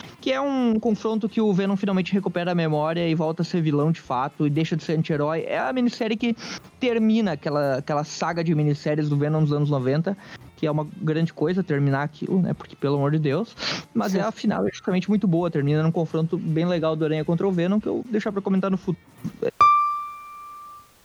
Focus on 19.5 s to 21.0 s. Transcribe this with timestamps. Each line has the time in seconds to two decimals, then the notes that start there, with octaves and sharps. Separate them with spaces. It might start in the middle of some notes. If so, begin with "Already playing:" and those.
19.61 D6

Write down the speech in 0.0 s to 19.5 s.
que é um confronto que o Venom finalmente recupera a memória e volta a ser vilão de fato e deixa de ser anti-herói. É a minissérie que termina aquela, aquela saga de minisséries do Venom nos anos 90 que é uma grande coisa terminar aquilo, né? Porque, pelo amor de Deus. Mas é a final é justamente muito boa, termina num confronto bem legal do Aranha contra o Venom, que eu vou deixar pra comentar no futuro.